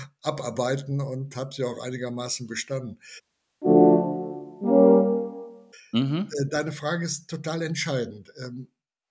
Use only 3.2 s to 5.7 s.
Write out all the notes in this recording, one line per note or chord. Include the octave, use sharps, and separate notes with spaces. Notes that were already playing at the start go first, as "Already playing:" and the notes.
D3 F3 A3 D4 F#4
G3 A#3 C#4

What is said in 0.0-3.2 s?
abarbeiten und habe sie auch einigermaßen bestanden.